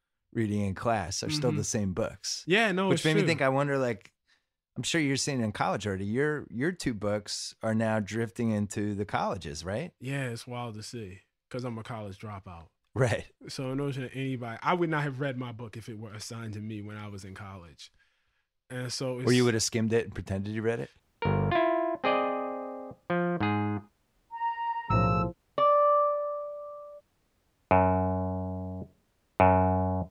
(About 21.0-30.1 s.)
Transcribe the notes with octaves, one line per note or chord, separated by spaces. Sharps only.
G1 A#4
E4 F4
C4 G#4 D5 D#5
F3
G#2 G#4
A#5
B1 F#2 A2 C#3 F3 E6
D5
F#2
F#2